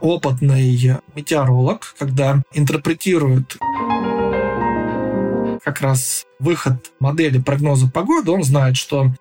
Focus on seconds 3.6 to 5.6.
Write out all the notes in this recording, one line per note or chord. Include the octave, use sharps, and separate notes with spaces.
C#4 A#5
A#3 C6
G#5
G3 A#4
C2 A#4
G#3 C5
A#2 A#5
D#4
C4
G3
A#3